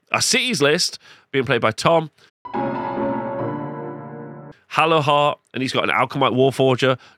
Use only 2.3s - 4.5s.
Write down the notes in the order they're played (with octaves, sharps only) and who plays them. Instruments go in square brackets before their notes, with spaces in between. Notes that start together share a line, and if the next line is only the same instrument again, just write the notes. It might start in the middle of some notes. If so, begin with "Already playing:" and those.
[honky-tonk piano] B5
C2 A#2 F3 A3 C#4 G#5 A#5
A5 B5
C2 A#2 F3 A3 C#4
D3 F3 A#3 D4 B5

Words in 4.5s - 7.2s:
Hallowheart, and he's got an Alchemite Warforger,